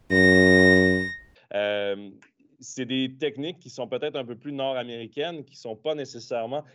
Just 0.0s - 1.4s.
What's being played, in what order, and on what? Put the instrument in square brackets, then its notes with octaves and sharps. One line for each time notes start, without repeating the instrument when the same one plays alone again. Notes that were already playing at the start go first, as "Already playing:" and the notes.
[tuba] F#2 [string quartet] A#6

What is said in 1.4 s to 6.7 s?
Euh, c'est des techniques qui sont peut-être un peu plus nord-américaines, qui ne sont pas nécessairement.